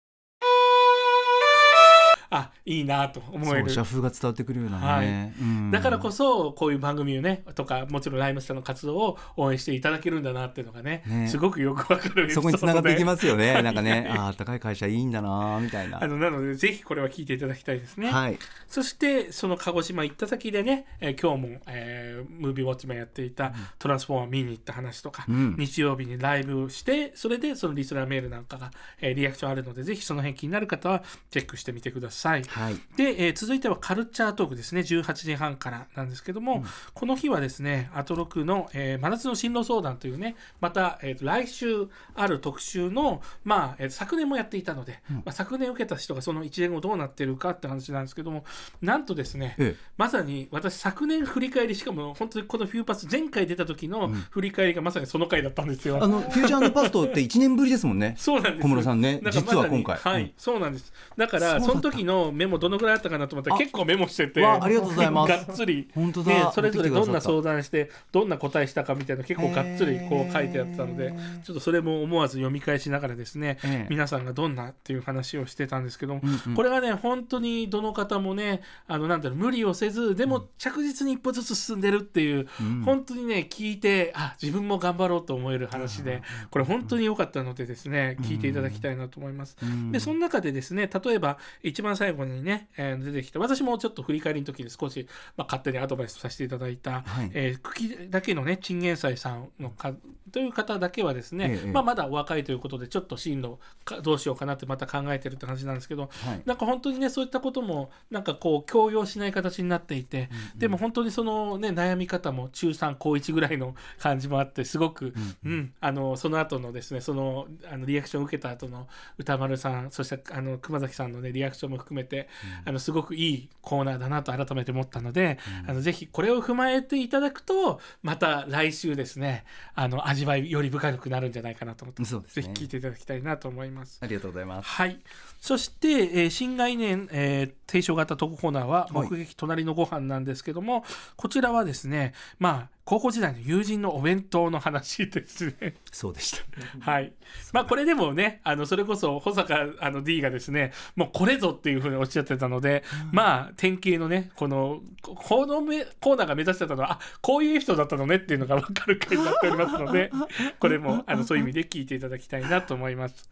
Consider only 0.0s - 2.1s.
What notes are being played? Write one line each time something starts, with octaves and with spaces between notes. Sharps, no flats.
B4
D5
E5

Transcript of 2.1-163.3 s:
あいいなと思える。そう社風が伝わってくるようなね、はい。うん。だからこそこういう番組をねとかもちろんライムスターの活動を応援していただけるんだなっていうのがねね。すごくよくわかるそこに繋がっていきますよね、は いなんかねああ高い会社いいんだなみたいな。あのなのでぜひこれは聞いていただきたいですね。はい。そして、その鹿児島行った先でね、えー今日も、えームービーウォッチマンやっていたトランスフォーマー見に行った話とか、うん。日曜日にライブをして、それでそのリスナーメールなんかが、えーリアクションあるので、ぜひその辺気になる方はチェックしてみてください。はい。で、えー続いてはカルチャートークですね、18時半からなんですけども、この日はですね、アトロクの、えー真夏の進路相談というね、また、えーと来週ある特集の、まあ、えー昨年もやっていたので、まあ、昨年受けた人がその1年後どうなってるかって話なんですけども、なんとですね、ええ。まさに私昨年振り返り、しかも本当にこのフューパス前回出た時の振り返りがまさにその回だったんですよ。あのフューチャーパストって1年ぶりですもんね。そうなんです小室さんね。実は今回。はい、うんそうなんです。だから、その時のメモどのぐらいあったかなと思ったらあ。結構メモしてて、わありがとうございます。がっつり、本当だ。ね、それぞれどんな相談して、どんな答えしたかみたいな結構がっつりこう書いてあったので、ちょっとそれも思わず読み返しながらですね、ええ。皆さんがどんなっていう話をしてたんですけども、うんうん。これがね、本当にどの方もね、あの、なんだろう、無理をせず、でも着実に一歩ずつ進んでるっていう、ん。本当にね、聞いて、あ、自分も頑張ろうと思える話で、これ本当に良かったのでですね、聞いていただきたいなと思います。ん。で、その中でですね、例えば、一番最後にね、えー出てきた、私もちょっと振り返りの時に少し、まあ、勝手にアドバイスさせていただいた、はい。えー茎だけのね、チンゲンサイさんのか、という方だけはですね、ええまあ、まだお若いということで、ちょっと進路かどうしようかなってまた考えてるって感じなんですけど、はい。なんか本当にね、そういったことも、なんかこう、強要しない形になっていて、でも本当にそのね、悩み方も中3、高1ぐらいの感じもあって、すごく、うん、あの、その後のですね、その、あの、リアクションを受けた後の歌丸さん、そししたあの熊崎さんのねリアクションも含めて、あのすごくいいコーナーだなと改めて思ったので、あのぜひこれを踏まえていただくとまた来週ですねあの味わいより深くなるんじゃないかなと思ってそうですね。ぜひ聞いていただきたいなと思います。ありがとうございます。はい。そして、えー新概念、えー提唱型特コーナーは、はい。目撃隣のご飯なんですけども、こちらはですね、まあ、高校時代の友人のお弁当の話ですね。そうでしたはい。まあ、これでもね、あの、それこそ、保坂あの D がですね、もうこれぞっていうふうにおっしゃってたので、まあ、典型のね、この、ここのめコーナーが目指してたのは、あ、こういう人だったのねっていうのが分かる回になっておりますので、これも、あの、そういう意味で聞いていただきたいなと思います。